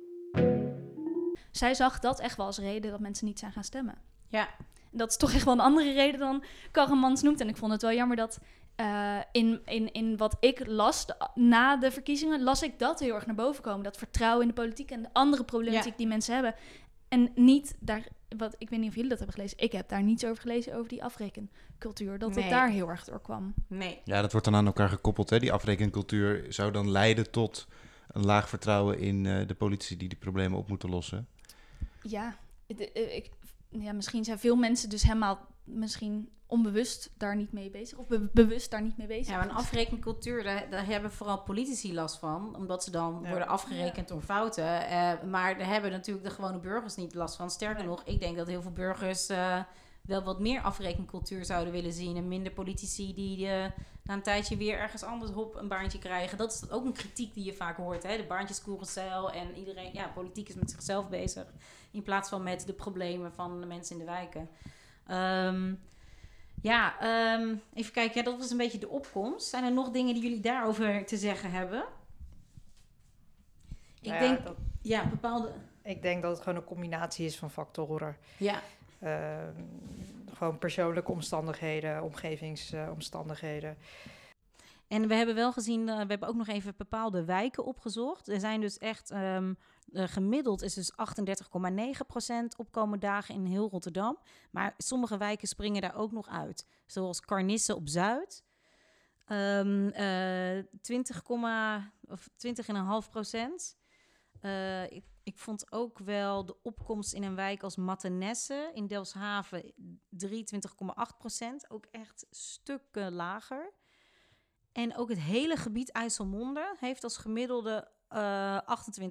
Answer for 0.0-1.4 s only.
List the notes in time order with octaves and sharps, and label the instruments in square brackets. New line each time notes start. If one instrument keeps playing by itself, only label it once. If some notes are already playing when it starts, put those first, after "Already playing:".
Already playing: [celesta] F4
[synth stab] F#2 C#3 F3 G#3 B3
[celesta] D#4
E4
F4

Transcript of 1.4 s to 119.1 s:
zij zag dat echt wel als reden dat mensen niet zijn gaan stemmen. Ja. Dat is toch echt wel een andere reden dan Karremans noemt. En ik vond het wel jammer dat uh, in, in, in wat ik las na de verkiezingen, las ik dat heel erg naar boven komen. Dat vertrouwen in de politiek en de andere problematiek ja. die mensen hebben. En niet daar, wat ik weet niet of jullie dat hebben gelezen. Ik heb daar niets over gelezen over die afrekencultuur. Dat nee. het daar heel erg door kwam. Nee. Ja, dat wordt dan aan elkaar gekoppeld. Hè? Die afrekencultuur zou dan leiden tot een laag vertrouwen in uh, de politici die die problemen op moeten lossen. Ja, de, ik, ja, misschien zijn veel mensen dus helemaal misschien onbewust daar niet mee bezig. Of be bewust daar niet mee bezig. Ja, een afrekencultuur, daar, daar, hebben vooral politici last van. Omdat ze dan ja. worden afgerekend ja. door fouten. Uh, maar daar hebben natuurlijk de gewone burgers niet last van. Sterker nog, ik denk dat heel veel burgers uh, wel wat meer afrekencultuur zouden willen zien. En minder politici die uh, na een tijdje weer ergens anders op een baantje krijgen. Dat is ook een kritiek die je vaak hoort. Hè? De baantjescarousel en iedereen, ja, politiek is met zichzelf bezig. In plaats van met de problemen van de mensen in de wijken. Um, Ja, ehm, even kijken. Ja, dat was een beetje de opkomst. Zijn er nog dingen die jullie daarover te zeggen hebben? Ik Nou ja, denk, dat- ja, bepaalde... ik denk dat het gewoon een combinatie is van factoren. Ja, Ehm, gewoon persoonlijke omstandigheden, omgevingsomstandigheden. En we hebben wel gezien, eh, we hebben ook nog even bepaalde wijken opgezocht. Er zijn dus echt, eh, gemiddeld is dus 38,9% opkomen dagen in heel Rotterdam. Maar sommige wijken springen daar ook nog uit. Zoals Carnisse op Zuid. Ehm eh 20, of 20,5 procent. Eh, ik, ik vond ook wel de opkomst in een wijk als Mattenesse in Delfshaven 23,8 procent. Ook echt stukken lager. En ook het hele gebied IJsselmonde heeft als gemiddelde eh